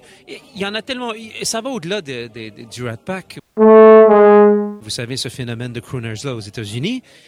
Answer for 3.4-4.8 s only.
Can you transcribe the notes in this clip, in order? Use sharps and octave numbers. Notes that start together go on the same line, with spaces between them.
A3
G#3